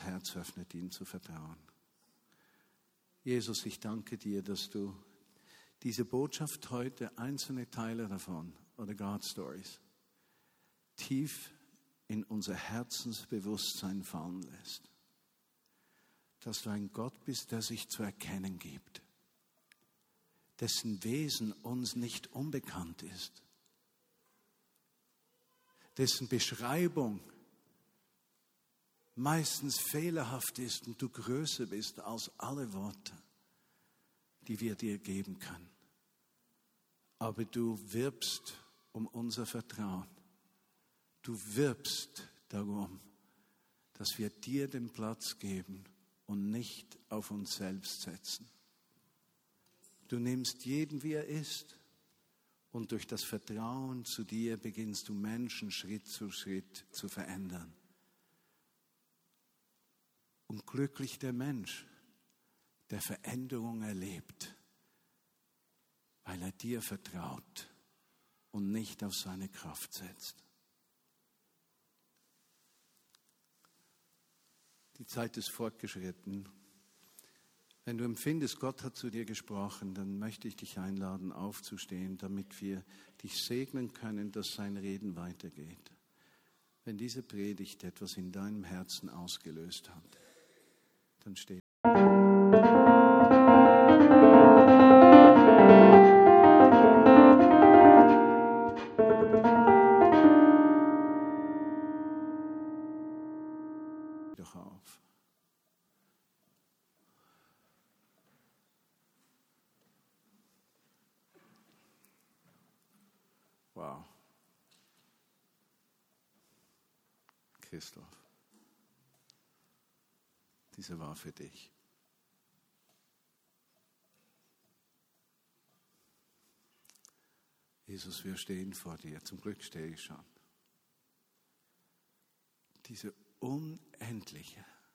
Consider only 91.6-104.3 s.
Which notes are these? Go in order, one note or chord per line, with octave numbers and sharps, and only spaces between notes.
A#3
G3
G3
A3
A#3
C4
A#3
A#3
C4
A#3
C4
C4
D#4
D4
C4
A3
A#3
A3
A#3
C4
C4
C4
C4
F4
D4
C4
A#3
A3
G3
A3
F4
G4
F4
D#4
C4
A#3
A3
A#3
C4
D4
F4
D#4
G4
F4
D#4
D4
A#3
A3
A3
A3
A3
A#3
A#3
G4
F4
D#4
D4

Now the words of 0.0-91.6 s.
Herz öffnet, ihm zu vertrauen. Jesus, ich danke dir, dass du diese Botschaft heute, einzelne Teile davon oder God Stories, tief in unser Herzensbewusstsein fallen lässt. Dass du ein Gott bist, der sich zu erkennen gibt, dessen Wesen uns nicht unbekannt ist, dessen Beschreibung meistens fehlerhaft ist und du größer bist als alle Worte, die wir dir geben können. Aber du wirbst um unser Vertrauen. Du wirbst darum, dass wir dir den Platz geben und nicht auf uns selbst setzen. Du nimmst jeden, wie er ist, und durch das Vertrauen zu dir beginnst du Menschen Schritt zu Schritt zu verändern. Und glücklich der Mensch, der Veränderung erlebt, weil er dir vertraut und nicht auf seine Kraft setzt. Die Zeit ist fortgeschritten. Wenn du empfindest, Gott hat zu dir gesprochen, dann möchte ich dich einladen, aufzustehen, damit wir dich segnen können, dass sein Reden weitergeht. Wenn diese Predigt etwas in deinem Herzen ausgelöst hat, dann steh